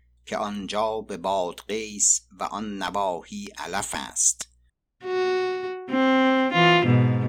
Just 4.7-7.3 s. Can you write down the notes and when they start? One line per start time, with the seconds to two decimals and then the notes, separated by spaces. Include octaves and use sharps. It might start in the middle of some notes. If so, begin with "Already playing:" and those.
5.05 F#4
5.90 C4
6.53 E3 F4
6.85 G#2 B2